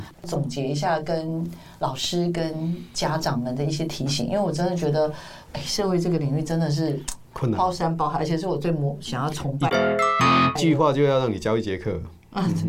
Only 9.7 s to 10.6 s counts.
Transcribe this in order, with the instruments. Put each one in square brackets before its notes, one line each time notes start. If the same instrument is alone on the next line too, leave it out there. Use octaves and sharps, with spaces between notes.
[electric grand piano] E2 B2 G#3 [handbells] G#4 C5 E5 [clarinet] F5
[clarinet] E5 [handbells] D6 E6 [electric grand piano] C7
[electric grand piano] F2 [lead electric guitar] C3 A3 [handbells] C#6 [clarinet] D#6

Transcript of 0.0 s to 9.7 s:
总结一下，跟老师跟家长们的一些提醒，因为我真的觉得。哎社会这个领域真的是困难，包山包海，而且是我最模想要崇拜。